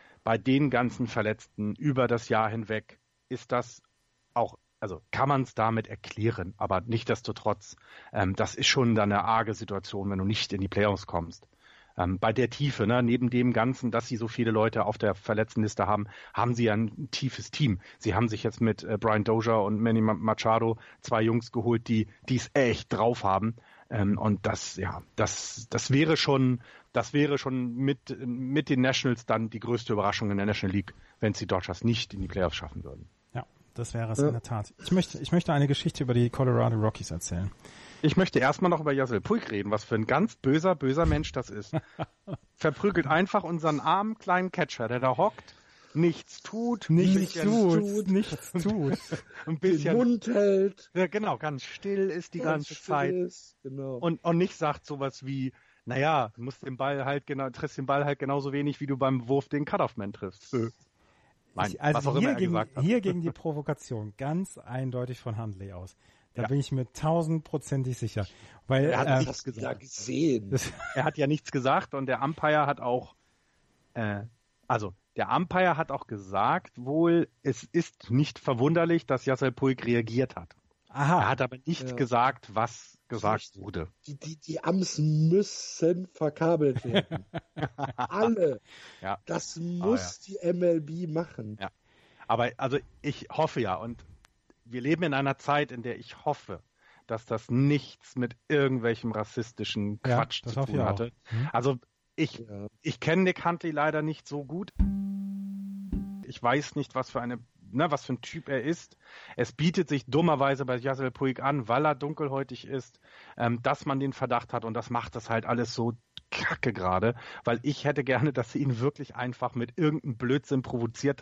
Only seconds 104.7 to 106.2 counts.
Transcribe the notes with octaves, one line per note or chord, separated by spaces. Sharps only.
G3
G3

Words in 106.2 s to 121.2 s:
Ich weiß nicht, was für eine, ne, was für ein Typ er ist. Es bietet sich dummerweise bei Yasel Puig an, weil er dunkelhäutig ist, ähm, dass man den Verdacht hat und das macht das halt alles so kacke gerade, weil ich hätte gerne, dass sie ihn wirklich einfach mit irgendeinem Blödsinn provoziert